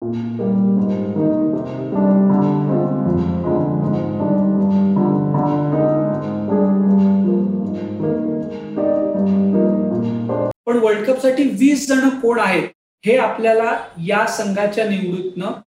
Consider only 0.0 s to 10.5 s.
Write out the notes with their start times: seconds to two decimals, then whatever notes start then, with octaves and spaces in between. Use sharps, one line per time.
0.02 A#2
0.39 G3 A#3
0.77 G#2
1.16 D#3 A#3 D#4
1.53 C3
1.92 G3 D4
2.30 D3
2.67 G#3 C4 F4
3.06 F2
3.44 D3 F3 G#3
3.82 G#2
4.20 D#3 G3 D4
4.58 G2
4.96 D3 F3
5.34 D3
5.72 G#3 D#4 A#4
6.10 G#2
6.48 G3 D4 G#4
6.86 G2
7.24 F3 A#3
7.62 G#2
8.00 D#3 A#3
8.39 G#3
8.76 D#4 G4 D5
9.14 G2
9.53 F3 A#3 D#4
9.91 A#2
10.29 G#3 D4 G4 C5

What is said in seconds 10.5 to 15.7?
पण वर्ल्ड कपसाठी वीस जण कोण आहेत हे आपल्याला या संघाच्या निवडीतनं